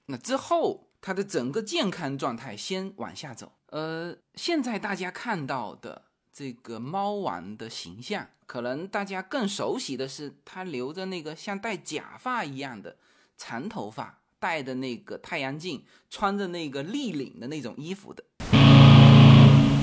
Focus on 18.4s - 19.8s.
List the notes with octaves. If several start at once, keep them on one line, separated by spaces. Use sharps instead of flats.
A2 C#3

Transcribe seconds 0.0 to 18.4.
那之后，他的整个健康状态先往下走。呃，现在大家看到的。这个猫王的形象，可能大家更熟悉的是他留着那个像戴假发一样的长头发，戴的那个太阳镜，穿着那个立领的那种衣服的